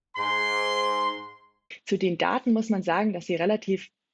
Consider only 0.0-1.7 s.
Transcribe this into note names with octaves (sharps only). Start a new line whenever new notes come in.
G#2 C6